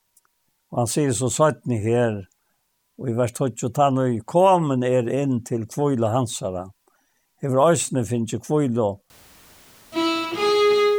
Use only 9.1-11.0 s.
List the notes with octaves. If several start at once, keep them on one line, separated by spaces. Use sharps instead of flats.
E4
G#4